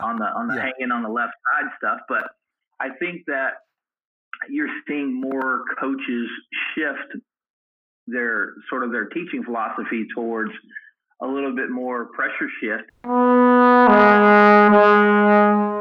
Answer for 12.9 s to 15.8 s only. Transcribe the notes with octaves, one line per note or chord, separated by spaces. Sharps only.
B3
G#3
G#3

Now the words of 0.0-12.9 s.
on the on the yeah. hanging on the left side stuff. But I think that you're seeing more coaches shift their sort of their teaching philosophy towards a little bit more pressure shift